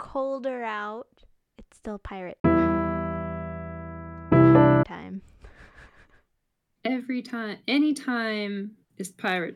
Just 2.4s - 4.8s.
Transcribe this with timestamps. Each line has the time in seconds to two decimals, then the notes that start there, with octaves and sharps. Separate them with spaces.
2.44 E2 E3 G3 E4
4.31 C2 C3 E3 G3 E4
4.55 D4